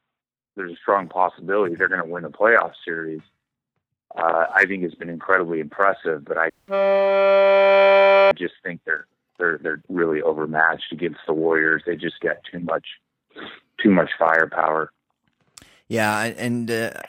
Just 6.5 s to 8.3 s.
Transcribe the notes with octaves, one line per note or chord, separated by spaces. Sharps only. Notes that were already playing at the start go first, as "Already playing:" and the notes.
G3